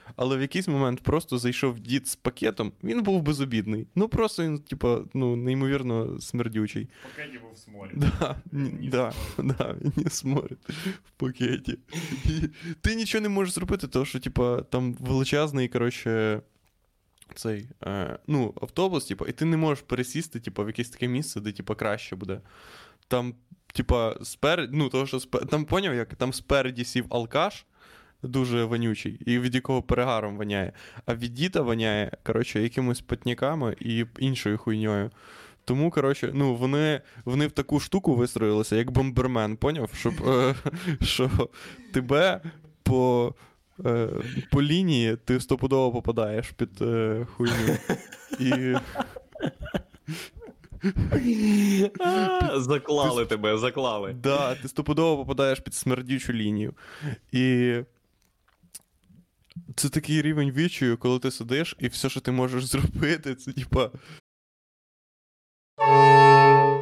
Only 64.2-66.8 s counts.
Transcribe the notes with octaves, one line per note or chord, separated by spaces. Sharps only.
C#3 A4 C#5 A5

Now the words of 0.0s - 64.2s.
але в якийсь момент просто зайшов дід з пакетом, він був безобідний. Ну, просто він, типа, ну, неймовірно смердючий. В пакеті був сморі. Да, ні, да, да, він не смотрить в пакеті. І ти нічого не можеш зробити, тому що, типа, там величезний, коротше, цей, е, ну, автобус, типу, і ти не можеш пересісти, типу, в якесь таке місце, де типу, краще буде. Там, типа, спер... ну, того, що спер... там поняв, як там спереді сів алкаш, дуже вонючий, і від якого перегаром воняє. А від діта воняє, коротше, якимось патняками і іншою хуйньою. Тому, коротше, ну, вони, вони в таку штуку вистроїлися, як бомбермен, поняв? Щоб, е, що тебе по, е, по лінії ти стопудово попадаєш під е, хуйню. І Заклали тебе, заклали. Да, ти стопудово попадаєш під смердючу лінію. І це такий рівень відчую, коли ти сидиш, і все, що ти можеш зробити, це типа